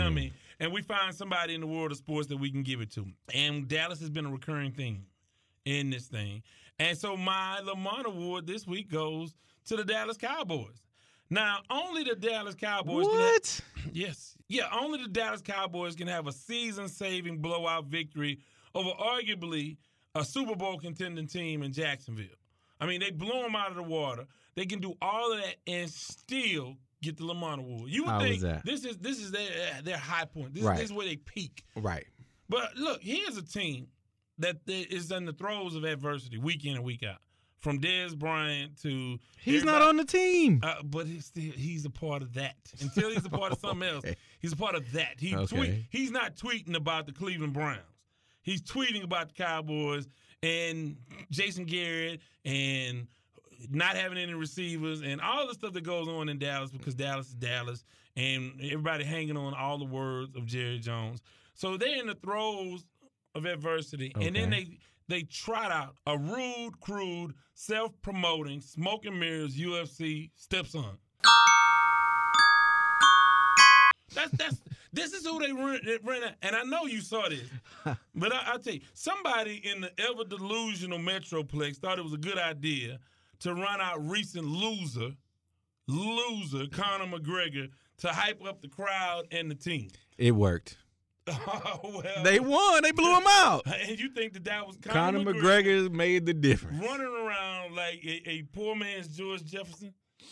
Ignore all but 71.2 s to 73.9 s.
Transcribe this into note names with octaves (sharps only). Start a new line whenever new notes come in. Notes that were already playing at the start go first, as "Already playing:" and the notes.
A#5 D6 D#6 F6 G6
C#7
D#6 G#6
C#6 D#6 F#6
C6 C#6 G#6 B6 C#7 D#7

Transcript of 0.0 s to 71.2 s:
dummy. And we find somebody in the world of sports that we can give it to. And Dallas has been a recurring thing in this thing. And so my Lamont Award this week goes to the Dallas Cowboys. Now, only the Dallas Cowboys What? can have, Yes. Yeah, only the Dallas Cowboys can have a season-saving blowout victory over arguably a Super Bowl contending team in Jacksonville. I mean, they blew them out of the water. They can do all of that and still get the Lamont Award. You would How think that? this is this is their their high point. This, Right. this is where they peak. Right. But look, here's a team that is in the throes of adversity week in and week out. From Dez Bryant to He's not on the team. uh, but he's still he's a part of that. Until he's a part of something else, he's a part of that. He Okay. tweet, he's not tweeting about the Cleveland Browns. He's tweeting about the Cowboys and Jason Garrett and not having any receivers and all the stuff that goes on in Dallas because Dallas is Dallas and everybody hanging on all the words of Jerry Jones. So they're in the throes of adversity, and then they they trot out a rude, crude, self-promoting, smoking mirrors UFC stepson.